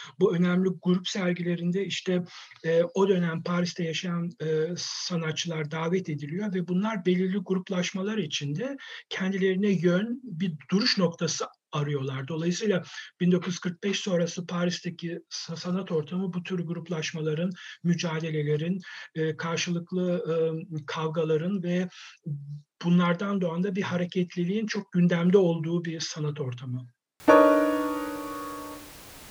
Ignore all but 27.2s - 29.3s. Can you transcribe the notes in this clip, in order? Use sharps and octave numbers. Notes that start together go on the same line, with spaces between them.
D4 D#4 A#4 B4 C#5 D#5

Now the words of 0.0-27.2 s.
Bu önemli grup sergilerinde işte o dönem Paris'te yaşayan sanatçılar davet ediliyor ve bunlar belirli gruplaşmalar içinde kendilerine yön, bir duruş noktası arıyorlar. Dolayısıyla 1945 sonrası Paris'teki sanat ortamı bu tür gruplaşmaların, mücadelelerin, e, karşılıklı e, kavgaların ve bunlardan doğan da bir hareketliliğin çok gündemde olduğu bir sanat ortamı.